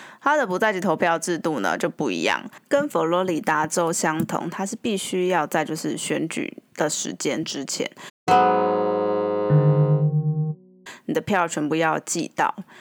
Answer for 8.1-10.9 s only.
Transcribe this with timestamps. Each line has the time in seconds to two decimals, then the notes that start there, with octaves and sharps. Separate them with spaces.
8.28 G#2 F#3 B3
9.50 D3 D#3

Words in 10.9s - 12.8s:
你的票全部要寄到。